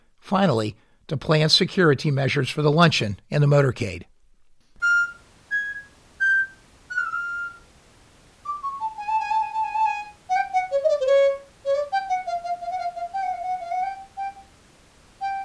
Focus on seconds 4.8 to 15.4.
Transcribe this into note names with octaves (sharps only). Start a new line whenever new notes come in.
F6
G#6
G6
F#6
F6
E6
F6
D6
C#6
A5
G#5
A5
G#5
A5
G#5
A5
G#5
A5
G#5
F#5
G5
F#5
C#5
D#5
D5
C5
C#5
C#5
D5
G5
F#5
F5
F5
F5
F#5
F5
F5
G5
F#5
F5
F#5
F5
F#5
G5
G5
G5